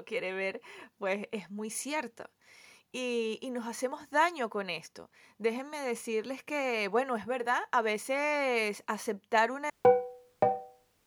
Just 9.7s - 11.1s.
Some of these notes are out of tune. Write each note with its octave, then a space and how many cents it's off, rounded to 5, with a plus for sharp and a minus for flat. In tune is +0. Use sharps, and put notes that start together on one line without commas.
B4 +0 G5 -45
B4 +0 D#5 -30 G5 -35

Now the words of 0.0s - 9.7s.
quiere ver, pues es muy cierta. Y, y, nos hacemos daño con esto. Déjenme decirles que, bueno, es verdad, a veces aceptar una